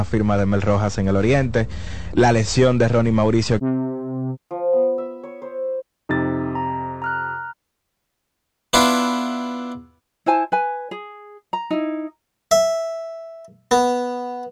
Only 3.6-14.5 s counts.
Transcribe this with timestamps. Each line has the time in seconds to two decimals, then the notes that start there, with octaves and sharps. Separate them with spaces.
3.61 C3
4.51 F3
4.73 B3
4.98 E5
5.23 C#5
5.42 C5
6.09 F2 C3 D#4 A6
6.55 A#5
7.02 A#5 F6 F#6
8.73 B3 D4 E4 F4
10.26 E4 C5 G#5 A5
10.52 B4 G#5
10.91 G#4
11.53 A#5
11.70 D#4 E4
12.51 E5
13.71 B3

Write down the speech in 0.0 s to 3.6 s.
firma de Mel Rojas en el Oriente, la lesión de Ronnie Mauricio